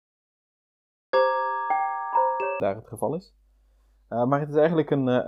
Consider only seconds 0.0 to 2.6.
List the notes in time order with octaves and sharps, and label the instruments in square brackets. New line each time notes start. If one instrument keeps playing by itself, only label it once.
[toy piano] G4 C5 [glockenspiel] A#5 D6 G#6
[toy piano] G5
C5 A#5 B5
[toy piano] G4 C#5 [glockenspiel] E7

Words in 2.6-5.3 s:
daar het geval is. Eh, maar het is eigenlijk een, eh,